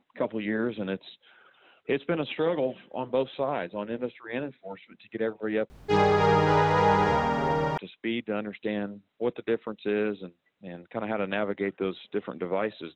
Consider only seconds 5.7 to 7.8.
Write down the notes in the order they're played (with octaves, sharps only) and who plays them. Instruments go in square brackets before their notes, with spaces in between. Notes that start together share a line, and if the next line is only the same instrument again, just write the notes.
[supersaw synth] G2 D#3 G3 G#4
A#4
B4
A#4
D#2 C#3 G3 A#4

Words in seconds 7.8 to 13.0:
to speed to understand what the difference is and and kind of how to navigate those different devices.